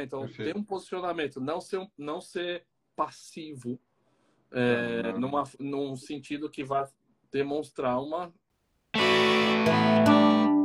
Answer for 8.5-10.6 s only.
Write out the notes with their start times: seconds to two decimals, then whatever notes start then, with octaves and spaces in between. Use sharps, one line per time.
8.95 A3 F#4 B4 D5 E5
9.66 A2 E3 B3
10.06 G3 D4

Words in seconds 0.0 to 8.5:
Então, Perfeito. tem um posicionamento, não ser, não ser passivo, é, uhum. numa, num sentido que vai demonstrar uma,